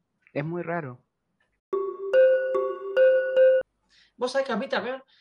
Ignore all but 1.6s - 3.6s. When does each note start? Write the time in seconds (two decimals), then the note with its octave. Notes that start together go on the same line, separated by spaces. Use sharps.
1.73 G4
2.13 C5
2.55 G4
2.97 C5
3.36 C5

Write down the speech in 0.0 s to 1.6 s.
Es muy raro.